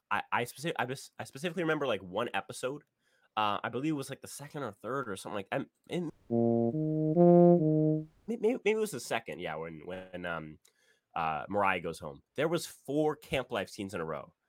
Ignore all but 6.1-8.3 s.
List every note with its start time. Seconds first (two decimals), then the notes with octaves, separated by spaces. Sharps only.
6.31 A#2
6.73 D#3
7.16 F3
7.59 D#3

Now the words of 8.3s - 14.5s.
maybe, maybe it was the second. Yeah, when when um uh Mariah goes home. There was four camp life scenes in a row.